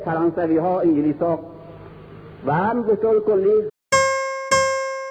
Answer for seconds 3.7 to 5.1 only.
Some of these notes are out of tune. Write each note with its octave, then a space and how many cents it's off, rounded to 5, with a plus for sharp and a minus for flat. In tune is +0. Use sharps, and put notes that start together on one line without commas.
C5 +40
C5 +35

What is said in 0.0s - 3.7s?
فرانسوی ها انگلیس ها و هم به طور کلی